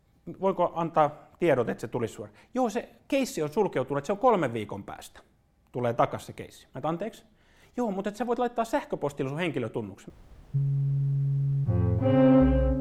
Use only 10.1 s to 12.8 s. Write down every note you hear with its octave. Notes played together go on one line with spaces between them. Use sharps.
C#3
F2 A2
C#3 C4
B1